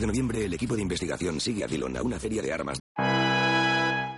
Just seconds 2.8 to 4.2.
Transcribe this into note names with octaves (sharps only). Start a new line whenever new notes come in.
C2 E4 B4 G#5 B5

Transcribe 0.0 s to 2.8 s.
de noviembre, el equipo de investigación sigue a Dillon a una feria de armas